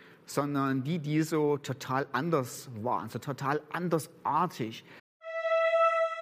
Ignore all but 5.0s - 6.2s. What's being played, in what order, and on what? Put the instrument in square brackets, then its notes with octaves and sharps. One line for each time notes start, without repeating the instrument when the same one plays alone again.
[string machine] E5